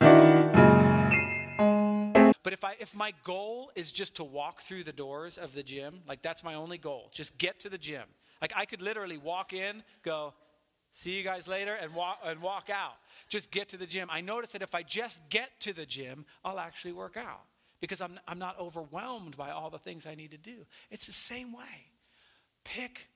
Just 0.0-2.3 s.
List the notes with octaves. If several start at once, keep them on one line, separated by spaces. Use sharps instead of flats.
D#3 E3 D4 E4 F#4 D5
F#2 A#2 C#3 G#3
C7 D#7 E7
G#3
A3 C4 G#4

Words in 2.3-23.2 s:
But if I, if my goal is just to walk through the doors of the gym, like that's my only goal, just get to the gym. Like I could literally walk in, go, see you guys later, and walk and walk out. Just get to the gym. I notice that if I just get to the gym, I'll actually work out because I'm, I'm not overwhelmed by all the things I need to do. It's the same way. Pick